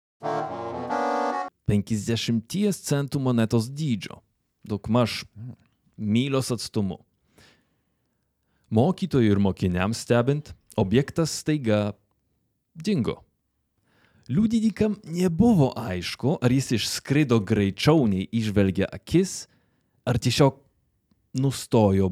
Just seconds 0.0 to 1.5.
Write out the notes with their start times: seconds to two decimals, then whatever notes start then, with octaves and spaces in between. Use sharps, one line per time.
0.23 A#2 D3 D#3 A3 A#3
0.47 F#2 A#2
0.71 F2 B2
0.89 A#3 B3 C#4 D4
1.32 C#4 F#4